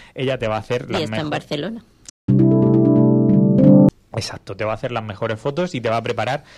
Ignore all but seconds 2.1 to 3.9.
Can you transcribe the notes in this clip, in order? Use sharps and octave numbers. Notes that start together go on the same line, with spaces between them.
C3 G3 D4
E4
A4
C3 A3 G4
E4
D4
C3 A3
D3 G3
C4
D3 G3 D4